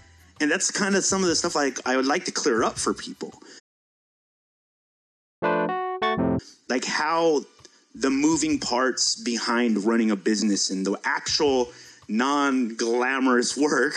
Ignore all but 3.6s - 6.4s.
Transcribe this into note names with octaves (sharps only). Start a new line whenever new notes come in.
F3 A3 D4 B4 C5
F#4
A3 F#4 C#6 A6
F2 A2 C3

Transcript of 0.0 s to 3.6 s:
And that's kind of some of the stuff like I would like to clear up for people,